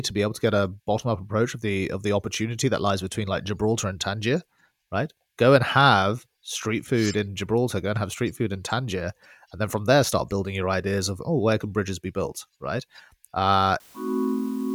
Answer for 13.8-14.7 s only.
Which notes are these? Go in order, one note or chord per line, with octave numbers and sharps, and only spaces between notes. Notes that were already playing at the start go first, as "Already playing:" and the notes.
A3 C4 D#4 F#4 B5 C#6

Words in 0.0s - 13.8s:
to be able to get a bottom up approach of the of the opportunity that lies between like Gibraltar and Tangier, right? Go and have street food in Gibraltar. Go and have street food in Tangier, and then from there start building your ideas of oh, where can bridges be built, right? Uh,